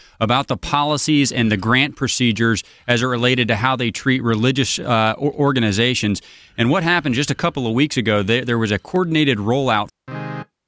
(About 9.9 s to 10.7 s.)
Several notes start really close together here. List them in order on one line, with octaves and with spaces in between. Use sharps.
C3 D#3 G#3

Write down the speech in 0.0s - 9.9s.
about the policies and the grant procedures as it related to how they treat religious uh, organizations. And what happened just a couple of weeks ago, they, there was a coordinated rollout